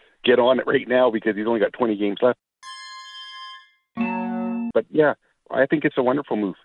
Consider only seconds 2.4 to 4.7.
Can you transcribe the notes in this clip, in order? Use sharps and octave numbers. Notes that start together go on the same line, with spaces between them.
C6 G#6 A6
F#3 A#3 A5